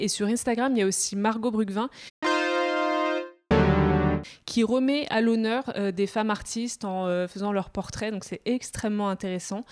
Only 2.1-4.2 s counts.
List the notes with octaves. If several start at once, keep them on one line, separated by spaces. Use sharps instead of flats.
D#4 F4 C5
D#2 D3 F#3 G3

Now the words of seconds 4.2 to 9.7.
qui remet à l'honneur euh, des femmes artistes en euh, faisant leurs portraits. Donc c'est extrêmement intéressant.